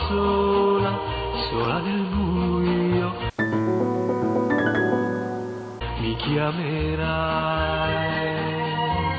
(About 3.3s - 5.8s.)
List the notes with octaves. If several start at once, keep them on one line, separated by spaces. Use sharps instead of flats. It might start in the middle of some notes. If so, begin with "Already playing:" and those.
A2 A6
A2
F#3
B3
F#3
B3
A2
B3
D4 A6
G#6
A2 F#6
F#3 G#6
B3
F#3